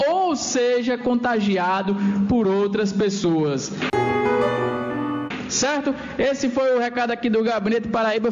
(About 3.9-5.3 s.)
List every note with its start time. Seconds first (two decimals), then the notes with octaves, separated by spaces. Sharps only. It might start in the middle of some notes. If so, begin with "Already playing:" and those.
3.93 B2 G#4
4.09 G#4
4.24 A#3 B4
4.41 D5
4.58 B2
4.90 D4